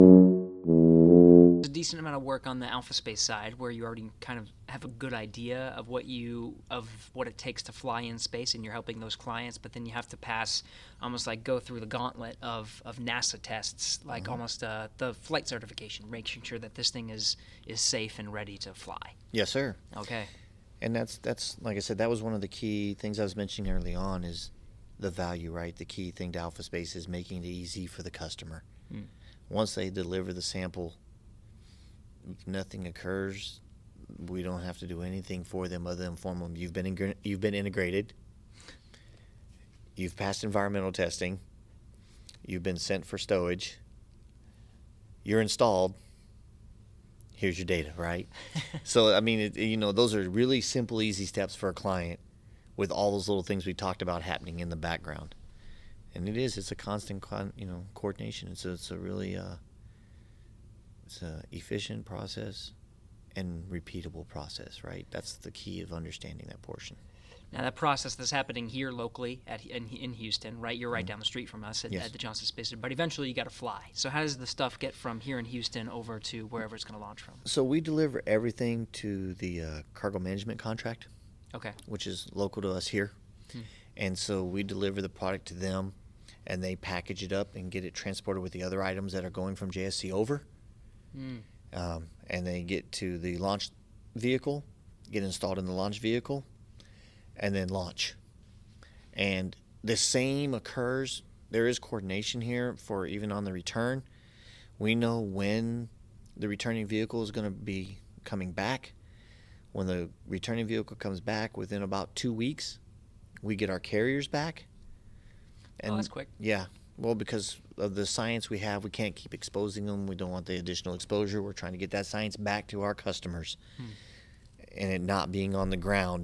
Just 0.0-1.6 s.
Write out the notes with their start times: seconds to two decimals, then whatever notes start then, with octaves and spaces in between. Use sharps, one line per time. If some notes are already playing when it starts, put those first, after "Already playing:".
Already playing: F#2
0.66 E2
1.07 F2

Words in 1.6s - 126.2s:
a decent amount of work on the Alpha Space side where you already kind of have a good idea of what you of what it takes to fly in space, and you're helping those clients. But then you have to pass, almost like go through the gauntlet of, of NASA tests, like almost uh, the flight certification, making sure that this thing is is safe and ready to fly. Yes, sir. Okay. And that's that's like I said, that was one of the key things I was mentioning early on is the value, right? The key thing to Alpha Space is making it easy for the customer. Hmm. Once they deliver the sample, nothing occurs. We don't have to do anything for them other than inform them you've been ingr- you've been integrated. You've passed environmental testing. You've been sent for stowage. You're installed. Here's your data, right? so I mean, it, you know, those are really simple, easy steps for a client with all those little things we talked about happening in the background. And it is, it's a constant, con, you know, coordination. It's a, it's a really, uh, it's a efficient process and repeatable process, right? That's the key of understanding that portion. Now that process that's happening here locally at in, in Houston, right? You're right down the street from us at, Yes. at the Johnson Space Center. But eventually you got to fly. So how does the stuff get from here in Houston over to wherever it's going to launch from? So we deliver everything to the uh, cargo management contract. Okay. which is local to us here. Hmm. And so we deliver the product to them and they package it up and get it transported with the other items that are going from JSC over. Mm. Um, and they get to the launch vehicle, get installed in the launch vehicle, and then launch. And the same occurs. There is coordination here for even on the return. We know when the returning vehicle is going to be coming back. When the returning vehicle comes back within about two weeks, we get our carriers back. oh, that's quick. Yeah. Well, because of the science we have, we can't keep exposing them. We don't want the additional exposure. We're trying to get that science back to our customers hmm. and it not being on the ground